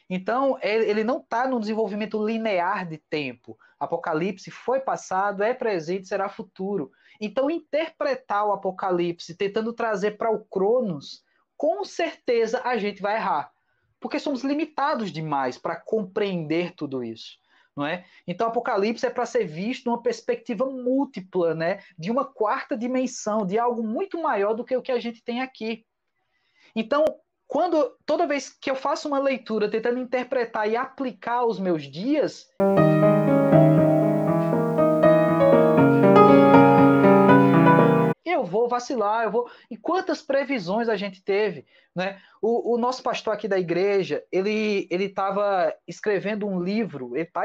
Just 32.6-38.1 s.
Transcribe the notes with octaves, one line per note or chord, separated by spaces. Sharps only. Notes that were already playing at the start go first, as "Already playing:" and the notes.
Already playing: G3
D#3 D#5
G#3
C#4
D#3 E5
D#3
G#3
E3
A#3
D#4
E3 D#5
E3
C#5
A#3
C#3 A#4
G3
G#4
C#4
C#3 A#4
C#3
G3
C#3 B4
E3
B4
A#3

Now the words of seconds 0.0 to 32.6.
Então, ele não está no desenvolvimento linear de tempo. Apocalipse foi passado, é presente, será futuro. Então, interpretar o Apocalipse tentando trazer para o Cronos, com certeza a gente vai errar. Porque somos limitados demais para compreender tudo isso. Não é? Então, Apocalipse é para ser visto numa perspectiva múltipla, né? de uma quarta dimensão, de algo muito maior do que o que a gente tem aqui. Então, quando toda vez que eu faço uma leitura tentando interpretar e aplicar os meus dias,